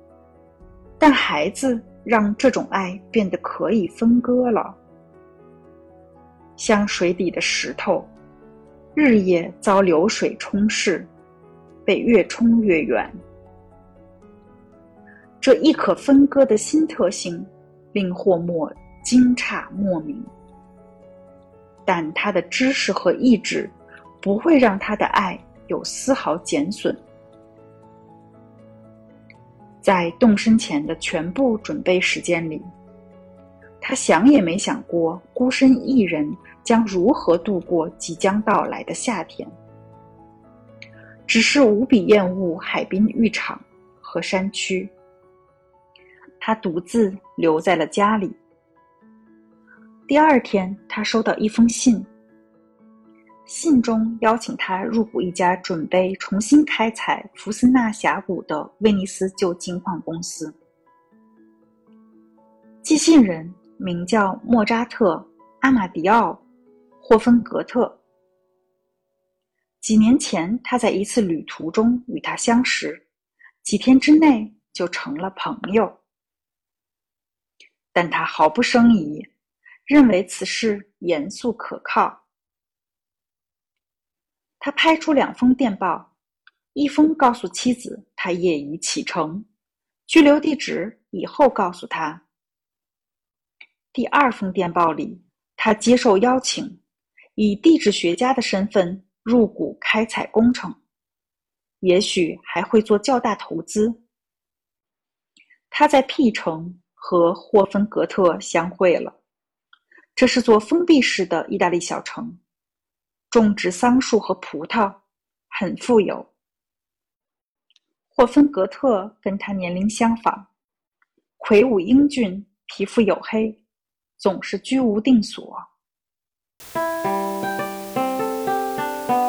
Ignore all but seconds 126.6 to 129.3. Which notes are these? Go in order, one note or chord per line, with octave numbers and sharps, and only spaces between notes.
E4
G3
G5
D5
C4
A4
G4
D4
B3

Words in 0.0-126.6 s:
但孩子让这种爱变得可以分割了，像水底的石头。日夜遭流水冲逝，被越冲越远。这一可分割的新特性，令霍莫惊诧莫名。但他的知识和意志，不会让他的爱有丝毫减损。在动身前的全部准备时间里，他想也没想过孤身一人。将如何度过即将到来的夏天？只是无比厌恶海滨浴场和山区。他独自留在了家里。第二天，他收到一封信，信中邀请他入股一家准备重新开采福斯纳峡谷的威尼斯旧金矿公司。寄信人名叫莫扎特·阿马迪奥。霍芬格特。几年前，他在一次旅途中与他相识，几天之内就成了朋友。但他毫不生疑，认为此事严肃可靠。他拍出两封电报，一封告诉妻子他业已启程，居留地址以后告诉他。第二封电报里，他接受邀请。以地质学家的身份入股开采工程，也许还会做较大投资。他在 P 城和霍芬格特相会了。这是座封闭式的意大利小城，种植桑树和葡萄，很富有。霍芬格特跟他年龄相仿，魁梧英俊，皮肤黝黑，总是居无定所。